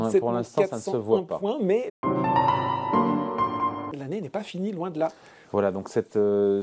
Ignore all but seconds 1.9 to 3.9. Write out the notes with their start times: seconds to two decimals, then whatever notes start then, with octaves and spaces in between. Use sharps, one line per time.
2.03 C3 D#3 F#3 C6
2.24 A5
2.36 A#5
2.48 B5
2.93 D3 F#3 A#3 C6
3.38 C6
3.60 C6